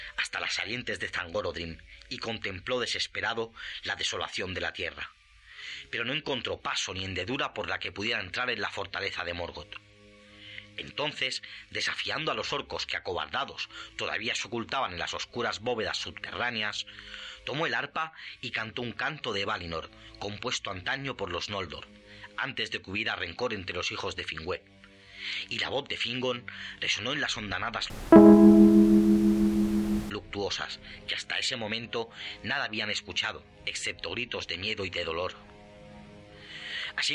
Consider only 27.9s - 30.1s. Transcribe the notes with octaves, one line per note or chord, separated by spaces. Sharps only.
G#3 E4